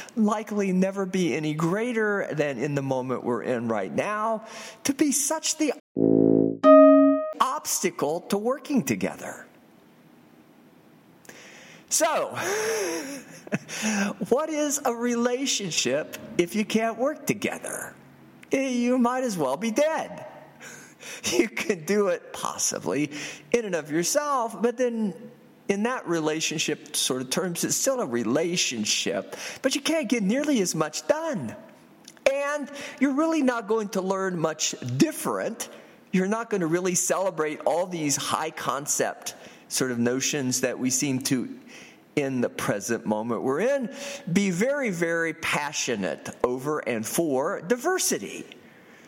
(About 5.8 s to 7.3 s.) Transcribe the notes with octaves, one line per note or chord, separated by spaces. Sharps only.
A1
C#4 D#5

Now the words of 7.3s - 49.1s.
obstacle to working together. So, what is a relationship if you can't work together? Eh, you might as well be dead. You can do it possibly in and of yourself, but then in that relationship sort of terms, it's still a relationship, but you can't get nearly as much done. And you're really not going to learn much different. You're not going to really celebrate all these high concept sort of notions that we seem to in the present moment we're in, be very, very passionate over and for diversity.